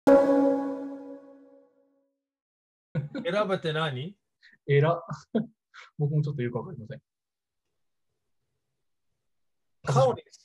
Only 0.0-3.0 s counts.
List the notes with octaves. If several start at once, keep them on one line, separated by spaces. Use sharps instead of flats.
C#4 B4 C#5